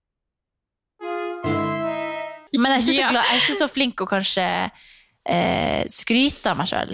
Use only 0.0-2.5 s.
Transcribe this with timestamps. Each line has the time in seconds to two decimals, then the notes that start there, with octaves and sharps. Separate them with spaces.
1.01 F4 G#4
1.44 G2 D3 G#3 E4 E5 C6
1.83 D#4